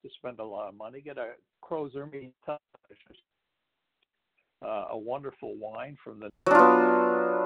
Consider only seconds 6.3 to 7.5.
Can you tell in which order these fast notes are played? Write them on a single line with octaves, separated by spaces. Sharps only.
F#3 D4 F4 B3